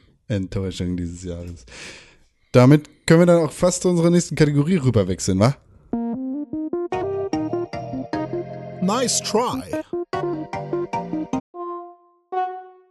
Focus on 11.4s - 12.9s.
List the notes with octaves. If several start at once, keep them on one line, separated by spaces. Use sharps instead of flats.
F4
F#4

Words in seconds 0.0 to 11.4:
Enttäuschungen dieses Jahres. Damit können wir dann auch fast zu unserer nächsten Kategorie rüberwechseln, wa? Nice try.